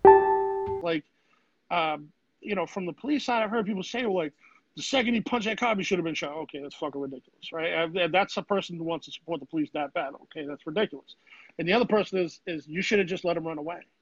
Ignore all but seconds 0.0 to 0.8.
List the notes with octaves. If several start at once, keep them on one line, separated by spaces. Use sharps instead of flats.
G4 A5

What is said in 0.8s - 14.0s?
Like, um, you know, from the police side, I've heard people say, well, like, the second he punched that cop, he should have been shot. Okay, that's fucking ridiculous, right? Uh, That's a person who wants to support the police that bad. Okay, that's ridiculous. And the other person is, is you should have just let him run away.